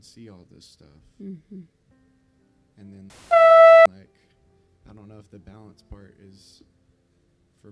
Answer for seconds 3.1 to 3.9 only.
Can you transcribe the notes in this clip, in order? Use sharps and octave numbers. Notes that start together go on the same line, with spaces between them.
E5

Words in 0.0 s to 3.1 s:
see all this stuff. hmm And then